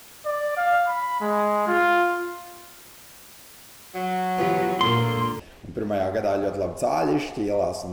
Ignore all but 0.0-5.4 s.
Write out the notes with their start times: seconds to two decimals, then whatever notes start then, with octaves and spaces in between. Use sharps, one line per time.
0.25 D5
0.57 F5
0.87 B5
1.21 G#3
1.68 F4
3.96 F#3
4.38 E3 B3 F4 G4
4.81 A#2 D3 A#3 C6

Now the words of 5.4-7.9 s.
un pirmajā gadā ļoti labi cāļi izšķīlās.